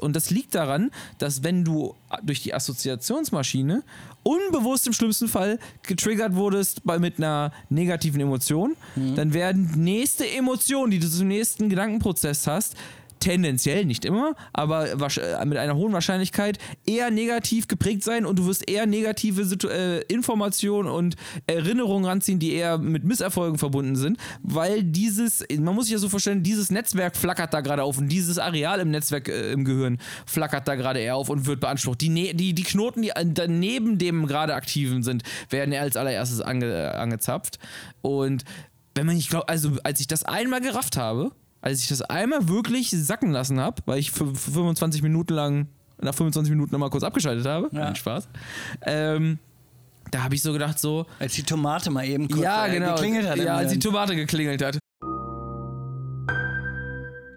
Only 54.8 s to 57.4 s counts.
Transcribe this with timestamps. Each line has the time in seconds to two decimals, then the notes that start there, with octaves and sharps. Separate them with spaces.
55.02 C2 A#2 E4 D#6
56.29 B4 G6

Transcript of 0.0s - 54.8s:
Und das liegt daran, dass wenn du durch die Assoziationsmaschine unbewusst im schlimmsten Fall getriggert wurdest bei, mit einer negativen Emotion, mhm. dann werden nächste Emotionen, die du zum nächsten Gedankenprozess hast, tendenziell, nicht immer, aber äh, mit einer hohen Wahrscheinlichkeit eher negativ geprägt sein und du wirst eher negative Situ äh, Informationen und Erinnerungen ranziehen, die eher mit Misserfolgen verbunden sind, weil dieses, man muss sich ja so vorstellen, dieses Netzwerk flackert da gerade auf und dieses Areal im Netzwerk äh, im Gehirn flackert da gerade eher auf und wird beansprucht. Die, ne die, die Knoten, die neben dem gerade aktiven sind, werden als allererstes ange angezapft und wenn man, ich glaube, also als ich das einmal gerafft habe, als ich das einmal wirklich sacken lassen habe, weil ich für 25 Minuten lang, nach 25 Minuten nochmal kurz abgeschaltet habe, ja. Spaß, ähm, da habe ich so gedacht, so. Als die Tomate mal eben kurz ja, äh, genau. geklingelt hat. Ja, als die Tomate geklingelt hat.